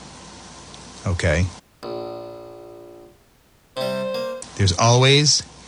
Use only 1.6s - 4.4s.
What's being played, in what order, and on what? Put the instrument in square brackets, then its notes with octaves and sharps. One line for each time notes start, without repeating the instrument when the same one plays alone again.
[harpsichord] A#1
[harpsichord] C3 G3 [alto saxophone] C5
[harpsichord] A#3